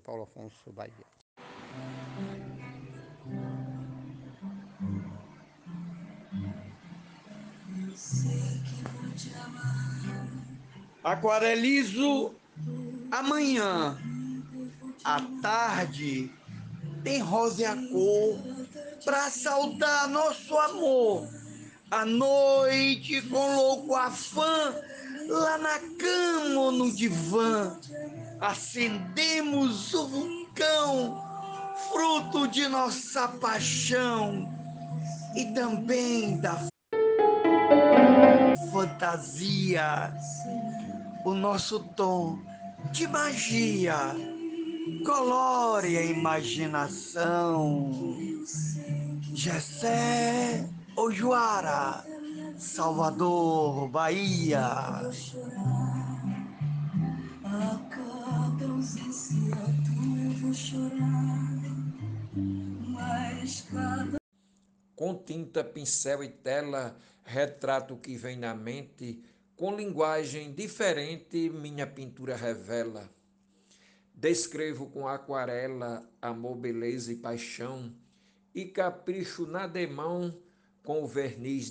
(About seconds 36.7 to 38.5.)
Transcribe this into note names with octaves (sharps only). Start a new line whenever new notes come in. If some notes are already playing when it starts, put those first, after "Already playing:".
A4
G#4
E4
D4
B3
C4
C4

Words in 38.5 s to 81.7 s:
fantasia. O nosso tom de magia colore a imaginação. Jessé Ojuara, Salvador, Bahia. Com tinta, pincel e tela, retrato que vem na mente, com linguagem diferente, minha pintura revela. Descrevo com aquarela amor, beleza e paixão, e capricho na demão com o verniz